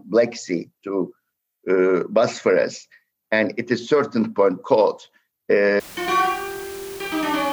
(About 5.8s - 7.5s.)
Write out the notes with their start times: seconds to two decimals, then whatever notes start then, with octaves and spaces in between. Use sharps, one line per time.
5.97 F4
6.08 F#4
6.19 G4
7.00 G4
7.12 D#4
7.23 D4
7.34 C#4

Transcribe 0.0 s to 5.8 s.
Black Sea to uh, Bosphorus, and at a certain point caught